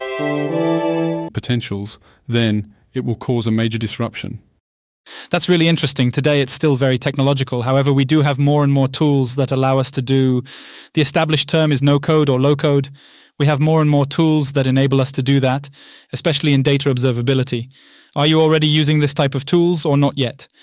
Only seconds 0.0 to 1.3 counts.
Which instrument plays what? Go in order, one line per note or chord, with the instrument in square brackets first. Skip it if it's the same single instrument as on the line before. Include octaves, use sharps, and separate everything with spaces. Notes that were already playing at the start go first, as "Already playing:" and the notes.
Already playing: [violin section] G4 C5 E5
[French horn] D3
[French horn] E3 [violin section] E4 A4 D5 A5
[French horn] E3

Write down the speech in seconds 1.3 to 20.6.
potentials, then it will cause a major disruption. That's really interesting. Today it's still very technological. However, we do have more and more tools that allow us to do the established term is no code or low code. We have more and more tools that enable us to do that, especially in data observability. Are you already using this type of tools or not yet?